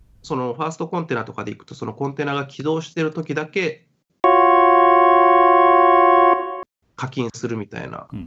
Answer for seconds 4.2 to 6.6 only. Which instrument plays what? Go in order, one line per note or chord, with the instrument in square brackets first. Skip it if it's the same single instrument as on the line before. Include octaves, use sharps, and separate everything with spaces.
[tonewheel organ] F4 F#4 C#5